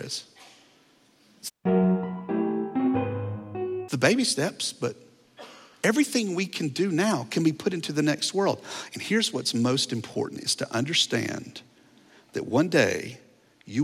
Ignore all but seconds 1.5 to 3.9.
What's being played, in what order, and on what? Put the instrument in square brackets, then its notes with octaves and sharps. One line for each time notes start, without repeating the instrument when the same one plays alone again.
[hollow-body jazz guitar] F#3 A#4 E5
B5
A3 E4 G4
C4 F#4
G#2 B4 C5
F#4